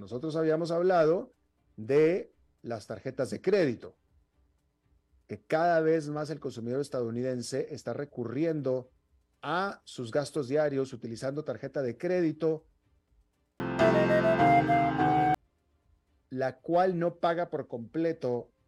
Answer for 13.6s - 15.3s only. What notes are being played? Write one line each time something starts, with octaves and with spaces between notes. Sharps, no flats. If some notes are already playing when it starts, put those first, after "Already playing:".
Already playing: C2 C3 F3 A3
C2 C3 F3 A3 E5
D#5
D#5
E5
D2 C3 D#3 F5
F5
D2 C3 D#3 F#5